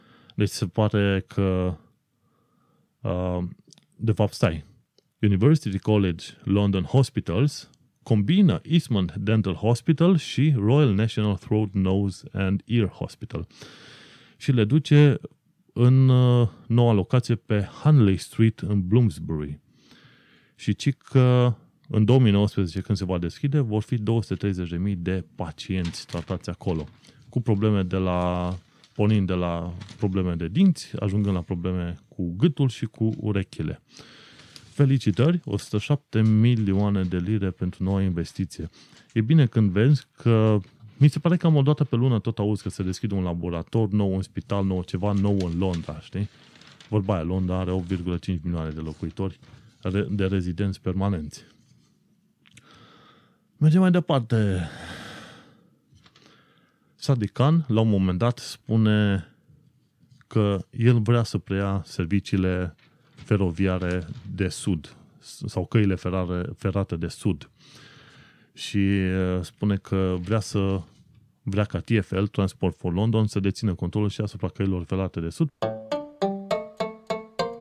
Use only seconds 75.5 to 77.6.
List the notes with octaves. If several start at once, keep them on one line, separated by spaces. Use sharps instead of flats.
A2
D4
G3
A3 D#5
A3
A3
A#3 C5